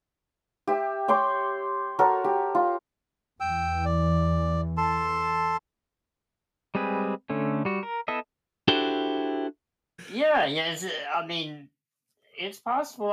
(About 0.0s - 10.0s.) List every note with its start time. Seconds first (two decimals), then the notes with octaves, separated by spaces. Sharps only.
0.67 G4 E5
1.08 C#5 G5 C6 D6
1.99 F#4 A4 A#4 C#5
2.24 G4
2.55 F4
3.40 E2 E3 G5 E6
3.85 D5
4.77 A4 A5 C6
6.75 G3 G#3 C4 G#4 B4
7.30 D3 A3 C#4
7.65 G3 F#4
7.83 A#4
8.08 B3 E4 A4 D#5 E5
8.68 D4 E4 F#4 G4 A4 C5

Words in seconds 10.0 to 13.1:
yeah, yeah. Uh, I mean, it's possible.